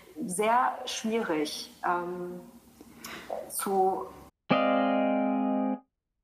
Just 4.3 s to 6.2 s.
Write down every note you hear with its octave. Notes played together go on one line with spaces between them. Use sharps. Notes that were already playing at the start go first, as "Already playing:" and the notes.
G#3 C4 D5 D#5 F5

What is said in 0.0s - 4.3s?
sehr schwierig ähm, zu,